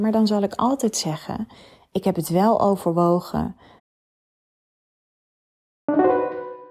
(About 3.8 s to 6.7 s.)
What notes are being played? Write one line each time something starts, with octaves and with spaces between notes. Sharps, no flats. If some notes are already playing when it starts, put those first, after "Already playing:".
D4
D#4
F#4
C5
B4